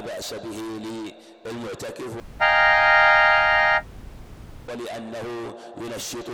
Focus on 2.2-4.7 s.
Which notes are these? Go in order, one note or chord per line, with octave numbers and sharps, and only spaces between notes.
D#5 F5 G5 G#5 A#5 F6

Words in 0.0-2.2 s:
بأس به للمعتكف